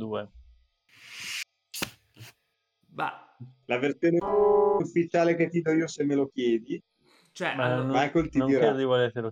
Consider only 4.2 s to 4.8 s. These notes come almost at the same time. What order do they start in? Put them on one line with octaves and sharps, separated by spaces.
G3 G#3 E4